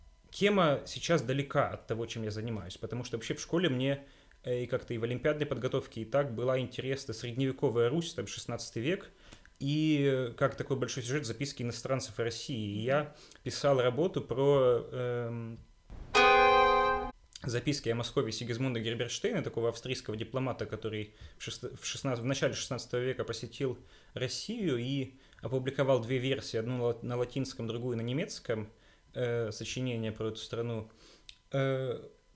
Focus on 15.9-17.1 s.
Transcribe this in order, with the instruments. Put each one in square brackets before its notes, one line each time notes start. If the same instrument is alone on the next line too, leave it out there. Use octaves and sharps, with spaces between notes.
[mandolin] B3 G#4 [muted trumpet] C5 [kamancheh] G5